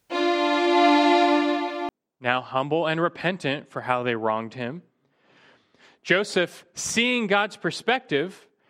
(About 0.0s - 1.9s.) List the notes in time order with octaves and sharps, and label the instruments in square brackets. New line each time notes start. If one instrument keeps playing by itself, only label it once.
[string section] D4 F4